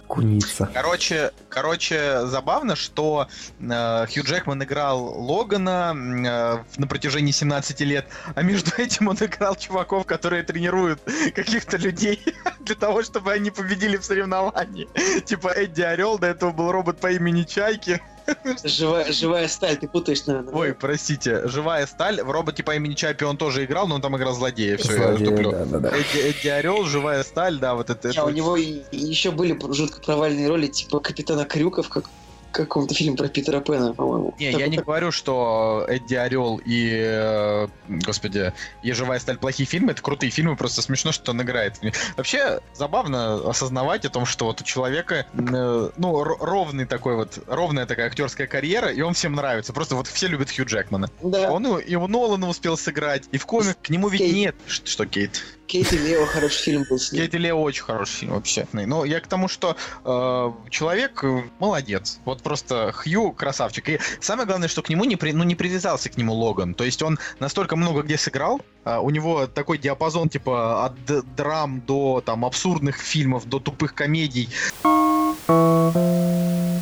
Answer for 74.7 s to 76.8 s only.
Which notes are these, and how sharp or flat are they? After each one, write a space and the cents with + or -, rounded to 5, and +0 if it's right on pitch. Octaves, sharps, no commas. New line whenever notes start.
D#4 +0 F5 +0 C#6 -30
E3 +0 E5 +0 C#6 +10
F3 +0 E5 +0